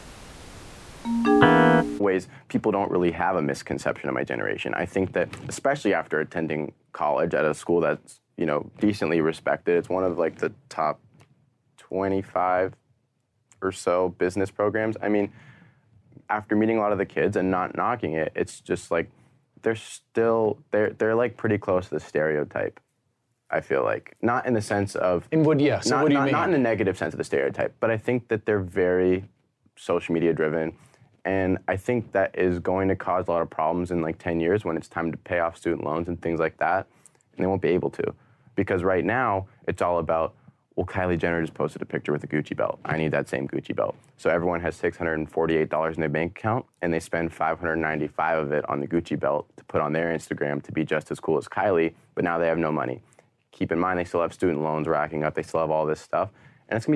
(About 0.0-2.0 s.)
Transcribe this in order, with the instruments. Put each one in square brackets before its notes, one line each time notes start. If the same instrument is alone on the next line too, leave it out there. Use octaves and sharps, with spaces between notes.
[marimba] A#3
D4 G#4 G5
[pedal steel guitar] E3 A#3 B3